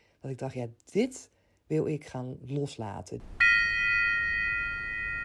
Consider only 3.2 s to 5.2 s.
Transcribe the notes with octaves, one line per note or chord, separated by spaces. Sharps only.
F6 A#6 B6 D#7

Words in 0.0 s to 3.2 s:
Dat ik dacht, ja, dit wil ik gaan loslaten.